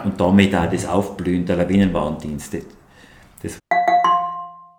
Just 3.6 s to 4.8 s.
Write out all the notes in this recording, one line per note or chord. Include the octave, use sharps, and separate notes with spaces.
F5
F5
C6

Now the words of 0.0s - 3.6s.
Und damit auch das Aufblühen der Lawinenwarndienste. Das